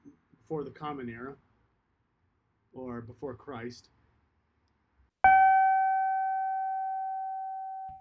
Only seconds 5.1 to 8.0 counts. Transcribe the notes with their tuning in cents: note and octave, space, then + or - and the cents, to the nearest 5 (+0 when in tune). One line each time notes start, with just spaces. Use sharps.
G5 -40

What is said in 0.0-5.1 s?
before the Common Era, or before Christ.